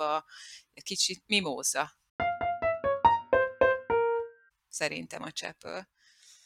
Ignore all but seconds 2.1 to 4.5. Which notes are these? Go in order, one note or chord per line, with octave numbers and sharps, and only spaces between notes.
F5
F5
E5
C#5
A#5
C5
C5
A#4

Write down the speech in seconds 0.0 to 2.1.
a kicsit mimóza,